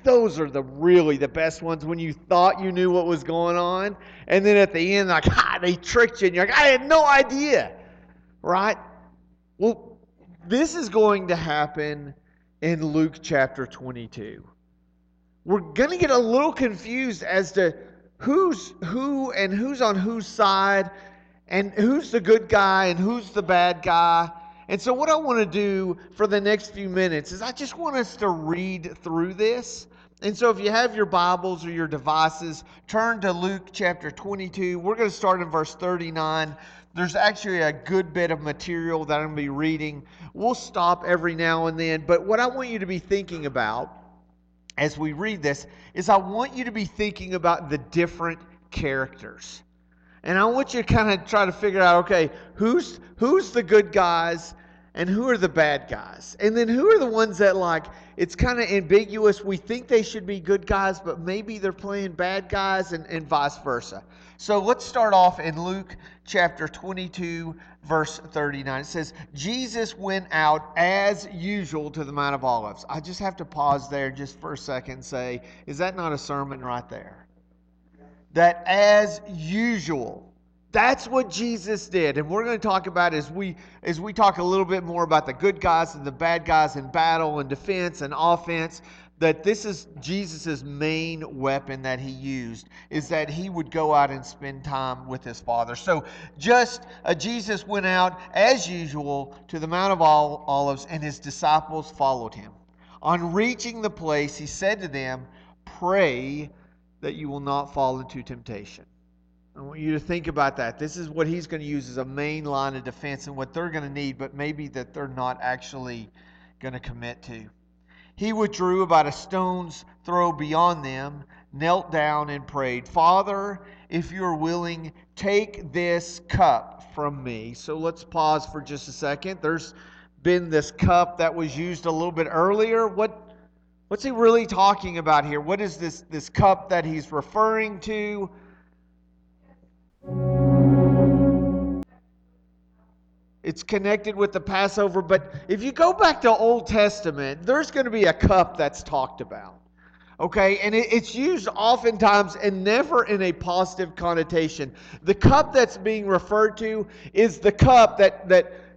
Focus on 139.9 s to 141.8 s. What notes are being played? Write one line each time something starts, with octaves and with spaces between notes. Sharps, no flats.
C2 C3 F#3 C#4